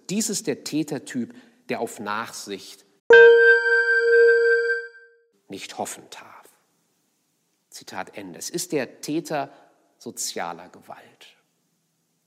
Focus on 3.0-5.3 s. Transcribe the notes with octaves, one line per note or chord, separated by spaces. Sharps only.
A#4 G6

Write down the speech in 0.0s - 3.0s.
Dies ist der Tätertyp, der auf Nachsicht